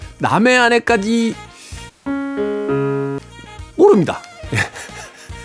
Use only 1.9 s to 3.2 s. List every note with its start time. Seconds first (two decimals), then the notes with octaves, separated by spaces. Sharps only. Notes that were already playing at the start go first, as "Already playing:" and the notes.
2.06 C#4
2.37 G#3
2.69 C#3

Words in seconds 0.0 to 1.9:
남의 아내까지